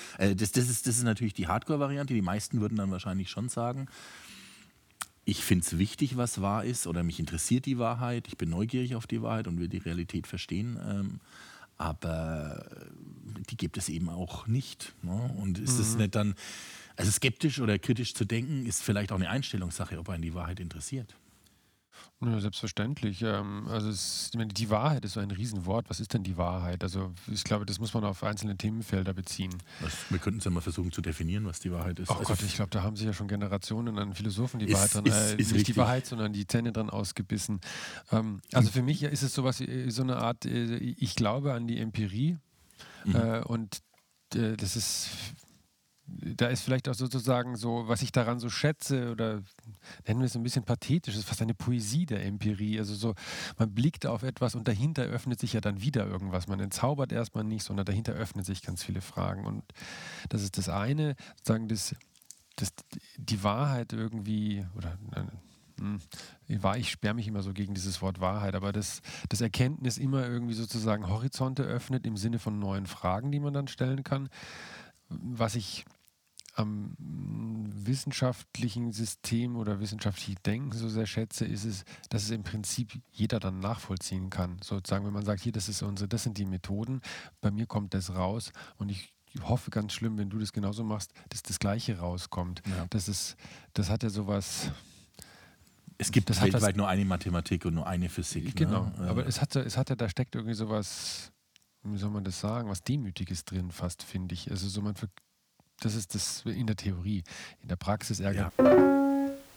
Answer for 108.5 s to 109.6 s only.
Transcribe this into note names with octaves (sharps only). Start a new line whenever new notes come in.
C4
D5
F#4
C#4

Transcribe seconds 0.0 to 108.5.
Äh, das, das ist. Das ist natürlich die Hardcore-Variante. Die meisten würden dann wahrscheinlich schon sagen, ich finde es wichtig, was wahr ist, oder mich interessiert die Wahrheit, ich bin neugierig auf die Wahrheit und will die Realität verstehen. Ähm, aber die gibt es eben auch nicht. Ne? Und ist es mhm. nicht dann also skeptisch oder kritisch zu denken, ist vielleicht auch eine Einstellungssache, ob einen die Wahrheit interessiert. Ja, selbstverständlich. Ähm, also es, meine, die Wahrheit ist so ein Riesenwort. Was ist denn die Wahrheit? Also ich glaube, das muss man auf einzelne Themenfelder beziehen. Was, wir könnten es ja mal versuchen zu definieren, was die Wahrheit ist. Oh also Gott, ich glaube, da haben sich ja schon Generationen an Philosophen die ist, Wahrheit dran, ist, äh, ist nicht richtig. die Wahrheit, sondern die Zähne dran ausgebissen. Ähm, also für mich ist es sowas, äh, so eine Art, äh, ich glaube an die Empirie mhm. äh, und äh, das ist da ist vielleicht auch sozusagen so, was ich daran so schätze oder nennen wir es ein bisschen pathetisch, ist fast eine Poesie der Empirie. Also so, man blickt auf etwas und dahinter öffnet sich ja dann wieder irgendwas. Man entzaubert erstmal nicht, sondern dahinter öffnen sich ganz viele Fragen. Und das ist das eine, sozusagen das, das, die Wahrheit irgendwie, oder ich sperre mich immer so gegen dieses Wort Wahrheit, aber das, das Erkenntnis immer irgendwie sozusagen Horizonte öffnet im Sinne von neuen Fragen, die man dann stellen kann. Was ich am wissenschaftlichen System oder wissenschaftlichen Denken so sehr schätze, ist es, dass es im Prinzip jeder dann nachvollziehen kann. Sozusagen, wenn man sagt, hier, das ist unsere, das sind die Methoden, bei mir kommt das raus und ich hoffe ganz schlimm, wenn du das genauso machst, dass das Gleiche rauskommt. Ja. Das ist, das hat ja sowas. Es gibt das weltweit nur eine Mathematik und nur eine Physik. Ne? Genau, ne? aber es hat, es hat ja, da steckt irgendwie sowas, wie soll man das sagen, was Demütiges drin fast, finde ich. Also so man das ist das in der Theorie. In der Praxis ärgert ja.